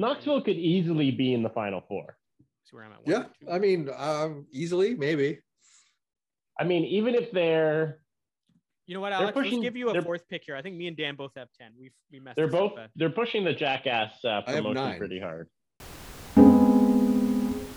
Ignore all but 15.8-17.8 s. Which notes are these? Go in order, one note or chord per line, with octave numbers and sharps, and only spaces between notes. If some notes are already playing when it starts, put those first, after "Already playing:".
G#3 B3 C4